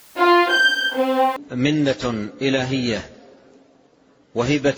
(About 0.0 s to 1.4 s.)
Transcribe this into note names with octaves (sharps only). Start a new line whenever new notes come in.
F4
G6
C4